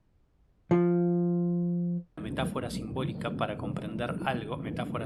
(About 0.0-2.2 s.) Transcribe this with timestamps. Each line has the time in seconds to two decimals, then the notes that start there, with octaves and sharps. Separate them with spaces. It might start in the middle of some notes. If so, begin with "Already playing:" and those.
0.71 F3